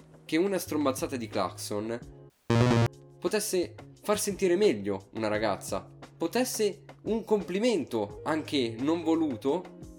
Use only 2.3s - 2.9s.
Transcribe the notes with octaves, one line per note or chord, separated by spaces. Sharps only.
A#2
B2
A#2